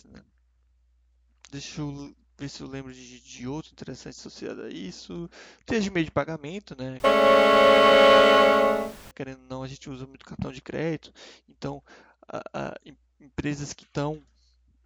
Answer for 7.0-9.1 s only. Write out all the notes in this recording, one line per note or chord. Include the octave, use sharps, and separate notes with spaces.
G#3 A3 C#4 C#5 D5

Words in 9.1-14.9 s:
Querendo ou não, a gente usa muito cartão de crédito. Então, a, a, empresas que estão